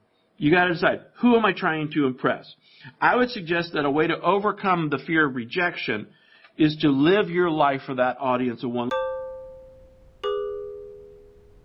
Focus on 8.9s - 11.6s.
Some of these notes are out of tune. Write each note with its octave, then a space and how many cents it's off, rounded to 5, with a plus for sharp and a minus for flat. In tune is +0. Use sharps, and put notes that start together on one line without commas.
C5 +0 A5 +15 D6 +0
G#4 -15 B4 -5 D6 +0